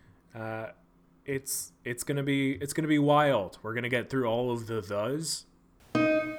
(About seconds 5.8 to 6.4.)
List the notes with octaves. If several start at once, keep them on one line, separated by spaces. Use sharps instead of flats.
D#4